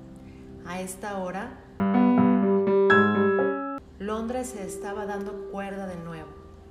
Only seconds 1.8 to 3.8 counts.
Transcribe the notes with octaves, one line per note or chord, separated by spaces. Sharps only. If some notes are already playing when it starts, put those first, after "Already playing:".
Already playing: G2
B3
G2
G3
G3
G#2 E6 G#6
G3
C#4